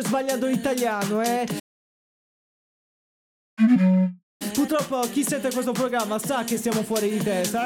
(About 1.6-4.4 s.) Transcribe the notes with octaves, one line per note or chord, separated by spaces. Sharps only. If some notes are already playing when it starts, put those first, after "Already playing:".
A3
B3
F#3